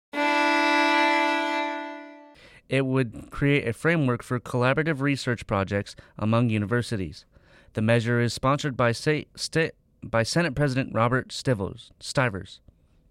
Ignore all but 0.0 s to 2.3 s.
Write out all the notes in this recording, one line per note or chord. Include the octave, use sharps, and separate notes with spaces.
D4 E4